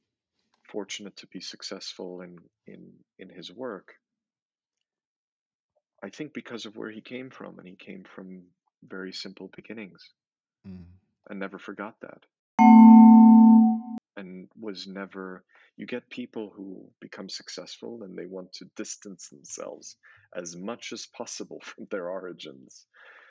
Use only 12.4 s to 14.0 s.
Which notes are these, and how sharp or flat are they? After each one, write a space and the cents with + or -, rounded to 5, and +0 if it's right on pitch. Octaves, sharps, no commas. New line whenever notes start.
A3 +30 C4 -25 F#5 +10